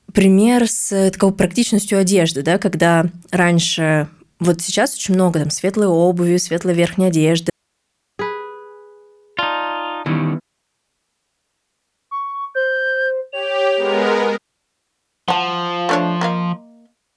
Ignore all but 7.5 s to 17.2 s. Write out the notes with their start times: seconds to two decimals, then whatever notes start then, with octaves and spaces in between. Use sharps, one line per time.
8.19 G#4 B4
9.39 D#4 F4 D5 A5
10.06 D#3 E3 G3 B3 C#4
12.11 C#6
12.55 C5 G6
13.33 G4 C#5 F7
13.77 G#3 B3 A#4
15.28 F3 F#5 A5
15.89 A3 D4 C#5
16.21 A#3 D#5 F5